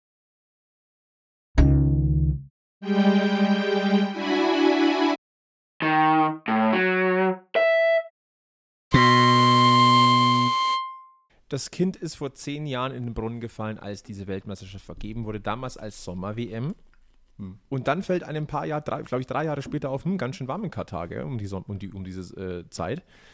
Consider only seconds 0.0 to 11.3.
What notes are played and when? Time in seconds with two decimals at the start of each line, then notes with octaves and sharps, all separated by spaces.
1.58 C#2 D#3
2.81 G3 G#3 G5
4.12 D4 E4 F#4 G#5 B5
5.82 D#3
6.48 A2
6.73 F#3
7.56 E5
8.94 B2 C6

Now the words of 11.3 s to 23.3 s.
Das Kind ist vor zehn Jahren in den Brunnen gefallen, als diese Weltmeisterschaft vergeben wurde, damals als Sommer-WM. Und dann fällt einem paar Jahre, glaube ich, drei Jahre später auf, hm, ganz schön warm in Katar, gell, um, die, um, die, um diese äh, Zeit.